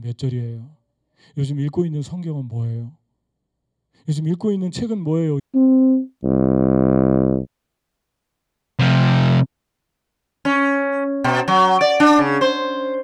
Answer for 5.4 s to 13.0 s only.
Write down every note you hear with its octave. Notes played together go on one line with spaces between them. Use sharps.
C4
C2
C3 F3
C#4
B2
F#3
D5
D4
C#3
C5